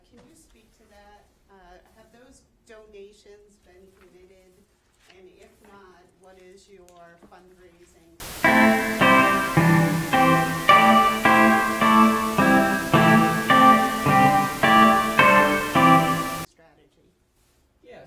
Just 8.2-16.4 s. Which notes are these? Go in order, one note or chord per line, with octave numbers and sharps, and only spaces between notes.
A3 C4 E4
G3 C4 E4 G4 C5
E3 G3 D4
E3 C4 G4 C5
A3 E4 G4 D5
A3 E4 G4 C5
A3 E4 A4 D5
G3 C4 E4
E3 A3 E4 G4
A3 C4 G4 D5
D3 G3 C4 G4
A3 E4 G4 D5
G3 D4 A4 C5
E3 C4 E4 G4 D5